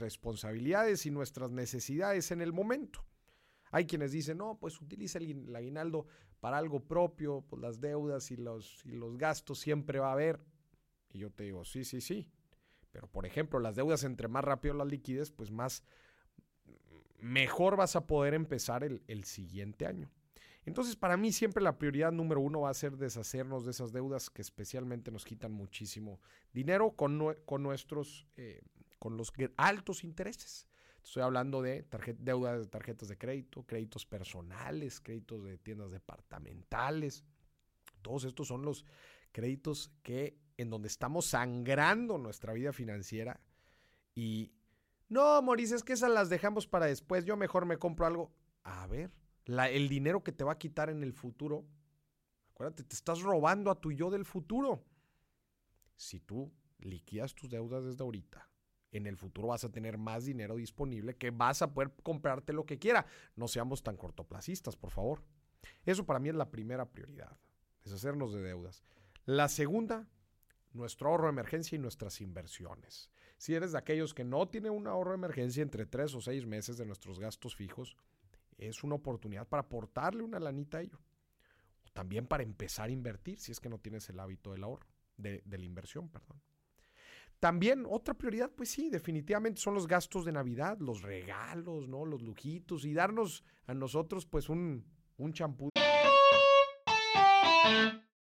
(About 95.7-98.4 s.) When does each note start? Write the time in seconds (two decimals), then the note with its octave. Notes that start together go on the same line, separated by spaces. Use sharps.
95.76 D4
96.04 C#5
96.32 C#5
96.88 A4
97.16 G4
97.44 E4
97.64 A3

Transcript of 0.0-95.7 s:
responsabilidades y nuestras necesidades en el momento. Hay quienes dicen, no, pues utiliza el aguinaldo para algo propio, pues las deudas y los, y los gastos siempre va a haber. Y yo te digo, sí, sí, sí, pero, por ejemplo, las deudas, entre más rápido las liquides, pues más mejor vas a poder empezar el, siguiente año. Entonces, para mí siempre la prioridad número uno va a ser deshacernos de esas deudas que especialmente nos quitan muchísimo dinero con, con nuestros, eh, con los altos intereses. Estoy hablando de deudas de tarjetas de crédito, créditos personales, créditos de tiendas departamentales. Todos estos son los créditos que en donde estamos sangrando nuestra vida financiera y no, Maurice, es que esas las dejamos para después, yo mejor me compro algo. A ver, el dinero que te va a quitar en el futuro, acuérdate, te estás robando a tu yo del futuro. Si tú liquidas tus deudas desde ahorita, en el futuro vas a tener más dinero disponible que vas a poder comprarte lo que quiera. No seamos tan cortoplacistas, por favor. Eso para mí es la primera prioridad, deshacernos de deudas. La segunda, nuestro ahorro de emergencia y nuestras inversiones. Si eres de aquellos que no tienen un ahorro de emergencia entre tres o seis meses de nuestros gastos fijos, es una oportunidad para aportarle una lanita a ello. O también para empezar a invertir si es que no tienes el hábito del ahorro, de, de la inversión, perdón. También otra prioridad, pues sí, definitivamente son los gastos de Navidad, los regalos, ¿no? Los lujitos y darnos a nosotros pues un champú